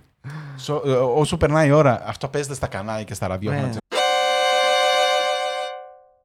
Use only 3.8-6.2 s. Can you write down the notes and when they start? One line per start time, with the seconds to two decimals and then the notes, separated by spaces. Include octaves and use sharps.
3.91 C5 D5 F#5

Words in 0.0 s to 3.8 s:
σο- ε, όσο περνάει η ώρα, αυτό παίζεται στα κανάλια και στα ραδιόφωνα Ναι, της